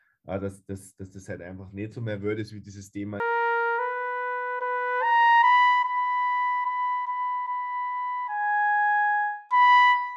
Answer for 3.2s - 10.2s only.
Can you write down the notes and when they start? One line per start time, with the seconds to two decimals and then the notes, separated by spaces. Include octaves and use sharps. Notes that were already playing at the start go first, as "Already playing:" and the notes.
Already playing: A#4
3.79 B4
4.61 B4
5.02 A#5
5.43 B5
5.84 B5
6.65 B5
7.07 B5
7.48 B5
8.29 G#5
9.53 B5